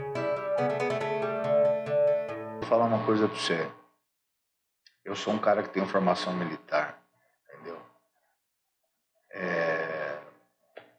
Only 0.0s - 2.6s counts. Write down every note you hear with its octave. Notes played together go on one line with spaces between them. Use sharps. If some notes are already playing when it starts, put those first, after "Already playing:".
Already playing: C#3
G3 E4
G3
C#3 B3
A3
C#3 B3
A3
C#3 A3
G3
D3
A3
D3
A3
A2